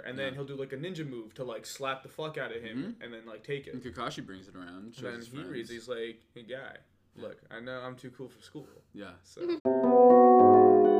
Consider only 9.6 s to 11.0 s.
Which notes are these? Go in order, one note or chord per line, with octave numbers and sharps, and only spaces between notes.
C3
B3
F#4
G#2
F4
F#5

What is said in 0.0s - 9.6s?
And then Yeah. he'll do like a ninja move to like slap the fuck out of him and then like take it. and Kakashi brings it around. And then he friends. reads, he's like, hey guy, look, I know I'm too cool for school. yeah, So,